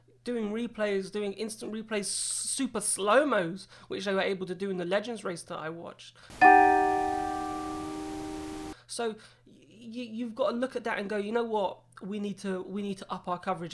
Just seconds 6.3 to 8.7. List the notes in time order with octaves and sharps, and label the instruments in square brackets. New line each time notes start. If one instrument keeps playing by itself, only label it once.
[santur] D#4 G4 [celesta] F#5 A6 D#7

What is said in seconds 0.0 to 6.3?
doing replays, doing instant replays, super slow mos, which they were able to do in the Legends race that I watched.